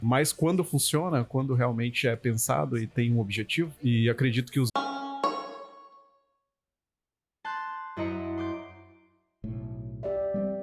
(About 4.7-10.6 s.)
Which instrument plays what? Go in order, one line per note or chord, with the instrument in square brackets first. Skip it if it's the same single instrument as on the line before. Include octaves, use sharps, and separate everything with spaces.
[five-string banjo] C#4
C#5
[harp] A5 C6 F#6 G6
F#2 E4 C5 D#5 A#5 C#7
C6 D6 G6
[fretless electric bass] B1 A2
[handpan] G4 D5 E5
[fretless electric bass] G3 A3 C4